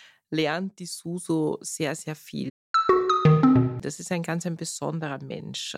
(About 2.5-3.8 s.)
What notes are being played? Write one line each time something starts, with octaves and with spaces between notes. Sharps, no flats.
E6
F#4
D#6
D#3
C4
B2